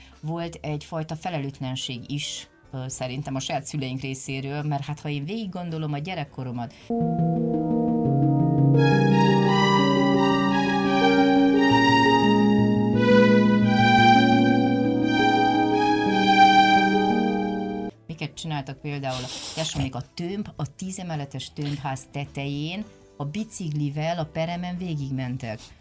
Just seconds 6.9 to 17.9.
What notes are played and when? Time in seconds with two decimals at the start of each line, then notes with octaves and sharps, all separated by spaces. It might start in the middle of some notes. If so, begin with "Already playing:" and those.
Already playing: A#3
7.01 E3
7.19 E3
7.36 A#3
7.54 D#4
7.71 A#3
7.88 A#3
8.05 C#3
8.22 D#4
8.40 E3
8.58 C#3
8.74 A#4 G#5
8.92 G3
9.10 G3 A#5
9.28 G4
9.45 G4 B5
9.62 G3
9.79 C#4
9.97 G4
10.14 G4 A#5
10.32 G3
10.49 G4 G#5
10.67 G4
10.83 C#4 G5
11.01 A#4
11.18 C#4
11.36 C#4
11.53 G#4 A#5
11.71 A#2
11.89 A#2
12.06 G#4
12.23 G#3
12.41 G#3
12.58 A#2
12.76 A#2
12.93 A#2 B4
13.10 G#3
13.28 G#3
13.45 G#3
13.62 A#2 G5
13.80 A#2
13.98 A#2
14.15 C#4
14.32 B3
14.49 B3
14.67 B3
14.85 D#4
15.01 D#4 G5
15.19 G#4
15.37 G#4
15.54 D#4
15.71 G#4 G#5
15.89 D#4
16.06 G3 G5
16.24 D#4
16.41 D#4
16.58 D#4
16.76 G3
16.93 G#4
17.10 A#3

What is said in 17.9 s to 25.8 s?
miket csináltak például tesómék a tömb, a tízemeletes tömbház tetején, a biciklivel a peremen végigmentek.